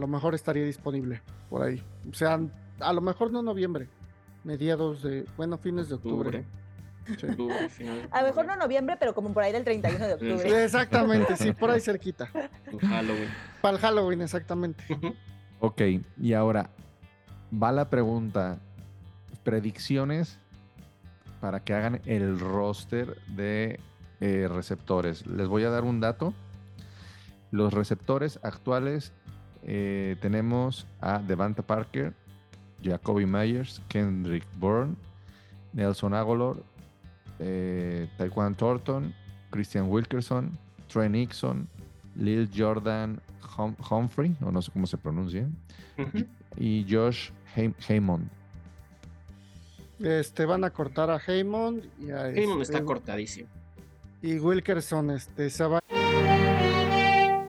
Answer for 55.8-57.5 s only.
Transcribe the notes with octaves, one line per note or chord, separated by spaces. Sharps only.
F#2 D#3 G3 A#3 A#4
G4
F#4
G4